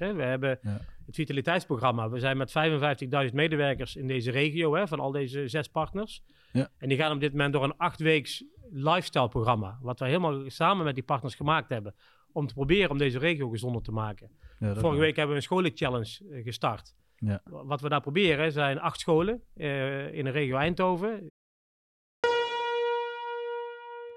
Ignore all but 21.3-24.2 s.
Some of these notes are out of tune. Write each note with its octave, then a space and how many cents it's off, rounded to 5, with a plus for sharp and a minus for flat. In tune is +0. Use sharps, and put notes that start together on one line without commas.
A#4 +30